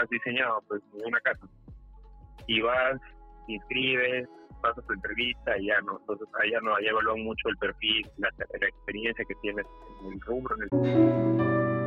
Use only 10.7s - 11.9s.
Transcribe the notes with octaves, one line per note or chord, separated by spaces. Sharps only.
B2 C#4
E4
G3
D5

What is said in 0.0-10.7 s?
has diseñado pues ni una casa y vas, inscribes, pasas tu entrevista y ya no. Entonces, allá no, allá evalúan mucho el perfil, la, experiencia que tienes en el rubro en el